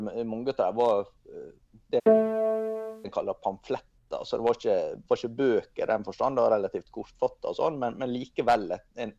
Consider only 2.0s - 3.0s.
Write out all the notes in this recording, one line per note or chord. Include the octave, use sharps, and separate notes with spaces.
A3